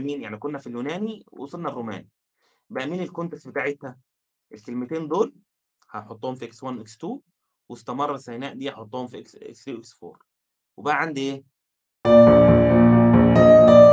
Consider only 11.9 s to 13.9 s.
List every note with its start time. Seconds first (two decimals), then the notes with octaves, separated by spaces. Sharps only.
12.05 A#2 D5
12.27 A#1
12.48 A#1
12.70 A#2
12.92 A#2
13.13 A#1
13.35 A#1 D#5
13.57 A#2
13.68 D5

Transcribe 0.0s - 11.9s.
مين؟ يعني كنا في اليوناني وصلنا الروماني، بقى مين الcontext بتاعتها؟ الكلمتين دول هاحطهم في x1 x2 واستمر سيناء دي هاحطهم في x x3 وx4 وبقى عندي إيه،